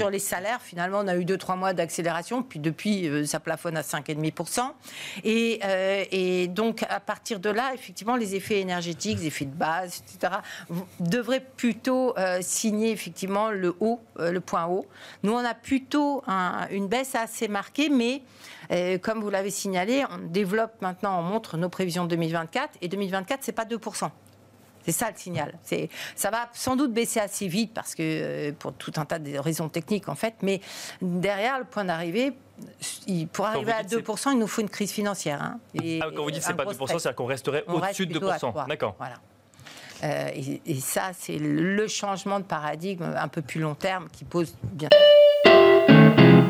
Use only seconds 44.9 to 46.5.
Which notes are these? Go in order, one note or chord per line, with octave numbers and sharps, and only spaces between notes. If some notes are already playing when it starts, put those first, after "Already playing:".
D5
F4 G4 E5
D#3 E3 A3 C#4
C3 E3 F3 G#3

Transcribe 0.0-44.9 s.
Sur les salaires, finalement, on a eu 2-3 mois d'accélération, puis depuis, euh, ça plafonne à 5,5%. Et, euh, et donc, à partir de là, effectivement, les effets énergétiques, les effets de base, etc., devraient plutôt euh, signer effectivement le haut, le point haut. Nous, on a plutôt une baisse assez marquée, mais comme vous l'avez signalé, on développe maintenant, on montre nos prévisions 2024, et 2024, c'est pas 2%. C'est ça le signal. C'est, ça va sans doute baisser assez vite parce que euh, pour tout un tas de raisons techniques en fait, mais derrière le point d'arrivée, pour arriver à 2%, il nous faut une crise financière. Hein. Et, ah, quand vous dites que ce n'est pas 2%, c'est-à-dire qu'on resterait au-dessus de 2%. D'accord. Voilà. Euh, et, ça, c'est le changement de paradigme un peu plus long terme qui pose bien